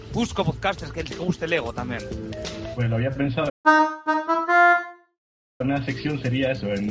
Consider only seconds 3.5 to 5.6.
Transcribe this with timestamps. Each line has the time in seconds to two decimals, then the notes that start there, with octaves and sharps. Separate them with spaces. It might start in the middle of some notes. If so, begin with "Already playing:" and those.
3.66 D#4
4.07 D#4
4.28 E4
4.48 F4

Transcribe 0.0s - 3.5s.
busco podcasters que les guste Lego también. Pues lo había pensado